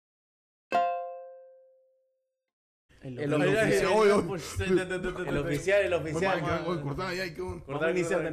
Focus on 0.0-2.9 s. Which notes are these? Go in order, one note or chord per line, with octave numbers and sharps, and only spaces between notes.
C5 F5